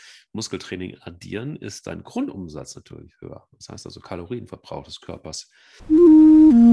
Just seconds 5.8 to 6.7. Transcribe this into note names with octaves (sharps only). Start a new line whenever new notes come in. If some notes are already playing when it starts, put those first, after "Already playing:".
D#4
F4
D#4
A#3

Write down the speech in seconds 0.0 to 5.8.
Muskeltraining addieren, ist dein Grundumsatz natürlich höher. Das heißt also, Kalorienverbrauch des Körpers